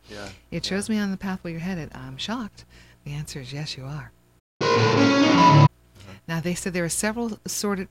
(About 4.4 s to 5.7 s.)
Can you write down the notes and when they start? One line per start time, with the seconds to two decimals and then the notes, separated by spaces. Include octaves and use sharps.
4.62 A#4 C5
4.76 A#2 A4
4.97 C#4
5.22 B3 D#4
5.35 F2 B5
5.49 D2 A2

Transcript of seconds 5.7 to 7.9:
Uh-huh. Now, they said there are several sorted